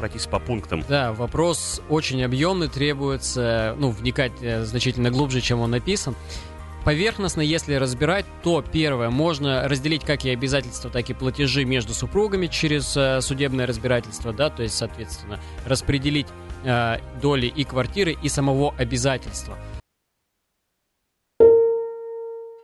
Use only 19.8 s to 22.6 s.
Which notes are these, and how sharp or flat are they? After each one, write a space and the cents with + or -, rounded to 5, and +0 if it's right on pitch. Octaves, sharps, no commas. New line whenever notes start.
A#4 -30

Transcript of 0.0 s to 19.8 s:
пройтись по пунктам. Да, вопрос очень объемный, требуется, ну, вникать э, значительно глубже, чем он написан. Поверхностно, если разбирать, то первое, можно разделить как и обязательства, так и платежи между супругами через э, судебное разбирательство, да, то есть, соответственно, распределить э, доли и квартиры, и самого обязательства.